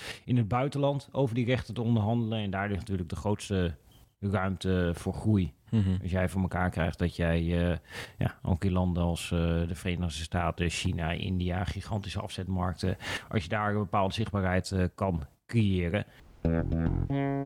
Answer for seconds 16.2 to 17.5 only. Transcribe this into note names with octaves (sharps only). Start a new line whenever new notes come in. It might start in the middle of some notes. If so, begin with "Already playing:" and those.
E2
F1
E2
F1
C#3